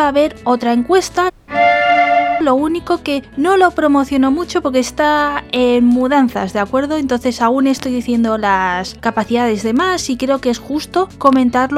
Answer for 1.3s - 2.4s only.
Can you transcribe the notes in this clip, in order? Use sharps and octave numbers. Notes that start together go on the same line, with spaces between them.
D4 F5